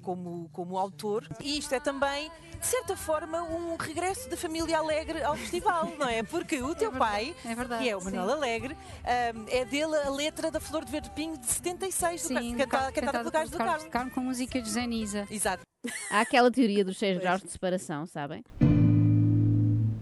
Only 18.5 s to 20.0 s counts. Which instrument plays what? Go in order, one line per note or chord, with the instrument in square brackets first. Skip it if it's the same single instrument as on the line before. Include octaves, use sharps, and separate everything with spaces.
[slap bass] A2 E3 B3 D4